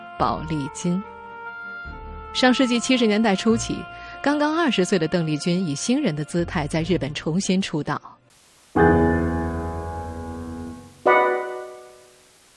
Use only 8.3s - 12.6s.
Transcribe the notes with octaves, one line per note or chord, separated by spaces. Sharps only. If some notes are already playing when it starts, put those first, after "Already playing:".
F#1 E2 G#4 F#6 G6 A6
F#4 B4 D5 D#5 F#5 B5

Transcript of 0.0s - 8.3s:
宝丽金。上世纪七十年代初期，刚刚二十岁的邓丽君以新人的姿态在日本重新出道。